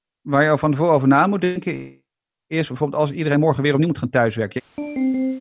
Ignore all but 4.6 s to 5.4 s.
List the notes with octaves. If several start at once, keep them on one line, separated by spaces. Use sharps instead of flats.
D4
C4
C4